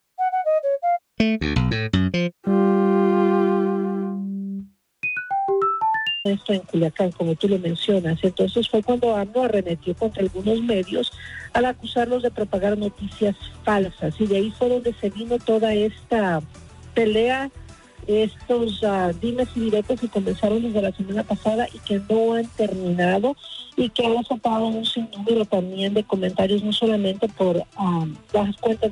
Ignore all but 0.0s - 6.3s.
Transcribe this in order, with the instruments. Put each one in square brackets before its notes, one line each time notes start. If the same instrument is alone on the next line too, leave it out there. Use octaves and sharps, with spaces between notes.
[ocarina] F#5
F#5
D#5
C#5
F5
[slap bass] A3
D2
B1
A2
F#2
F3
[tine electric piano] G3 [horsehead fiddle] F4 G4
[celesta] D#7
F#6
G5
G4
E6
A5
A6
F7